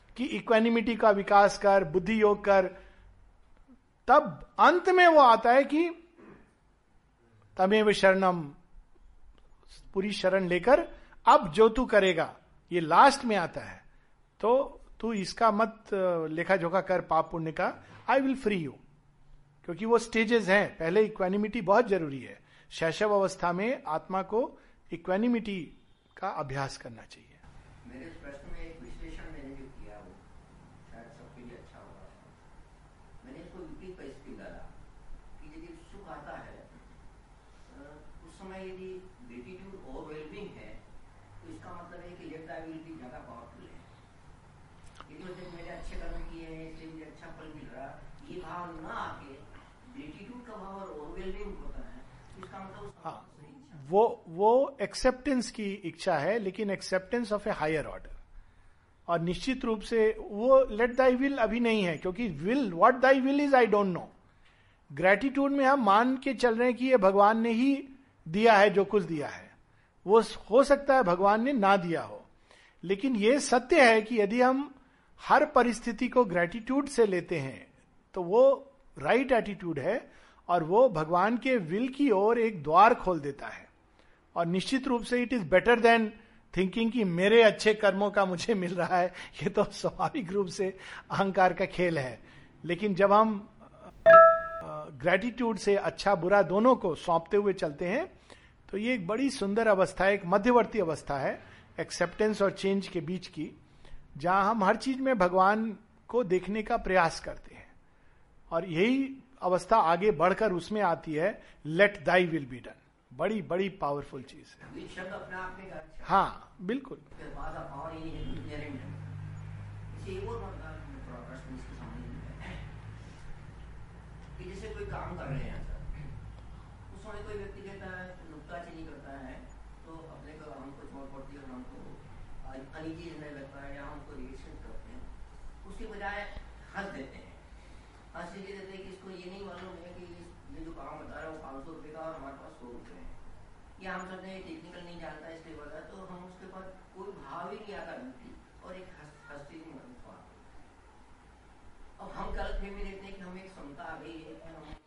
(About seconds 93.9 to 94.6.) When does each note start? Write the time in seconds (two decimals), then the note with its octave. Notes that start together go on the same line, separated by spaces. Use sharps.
94.06 E5
94.10 G#6
94.13 E6